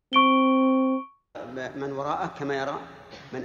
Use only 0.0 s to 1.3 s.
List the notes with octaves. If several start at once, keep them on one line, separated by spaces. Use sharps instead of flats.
C4 C#6 D7 G7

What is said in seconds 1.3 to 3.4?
من وراءه كما يرى من